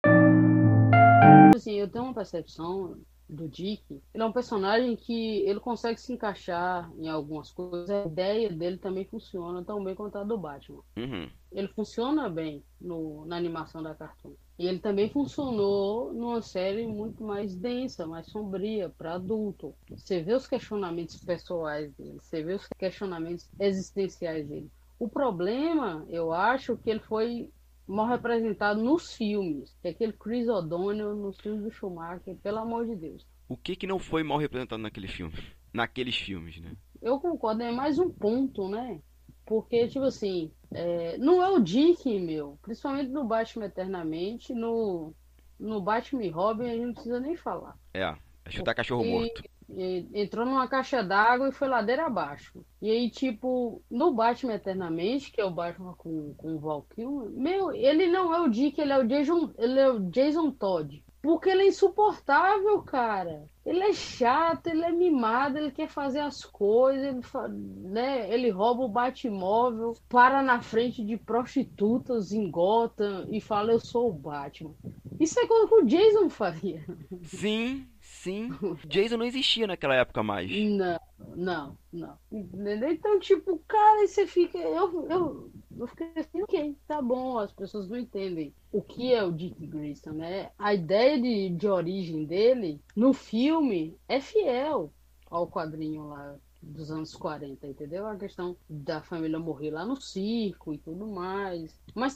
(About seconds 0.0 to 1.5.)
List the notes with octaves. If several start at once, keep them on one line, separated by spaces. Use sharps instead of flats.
A#2 F3 C4 D#4 D5
A2 A3 C4
F5
D3 G3 C4 D#4 G5